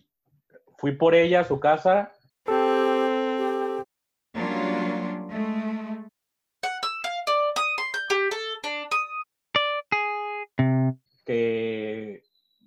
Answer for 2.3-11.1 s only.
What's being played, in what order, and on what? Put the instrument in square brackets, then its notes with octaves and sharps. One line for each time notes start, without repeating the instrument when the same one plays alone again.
[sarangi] C4 [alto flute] G4 [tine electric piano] A4
[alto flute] G4
[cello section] F#3 G3 A#3 C#4 D4 F4
G#3 A3
[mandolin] F#5
E6
F5
D5
D#6
C6
G6
G4
A4
D4
D#6
[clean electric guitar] D5
G#4
C3